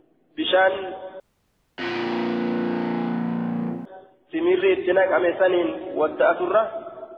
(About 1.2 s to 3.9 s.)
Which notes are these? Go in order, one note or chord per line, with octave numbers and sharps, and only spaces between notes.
F2 A#2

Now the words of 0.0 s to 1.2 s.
بشان